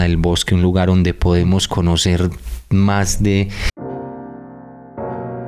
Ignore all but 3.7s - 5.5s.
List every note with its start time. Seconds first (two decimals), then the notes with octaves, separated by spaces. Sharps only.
3.77 C2 C3 F3 A#3 D4
4.97 C2 B2 F#3 A#3 C#4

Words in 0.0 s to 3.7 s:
del Bosque un lugar donde podemos conocer más de,